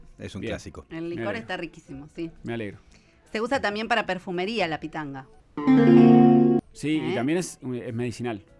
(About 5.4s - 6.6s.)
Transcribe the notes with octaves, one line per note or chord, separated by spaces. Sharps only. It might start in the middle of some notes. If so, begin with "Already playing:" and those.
D3
C4
A#3
F4
F#4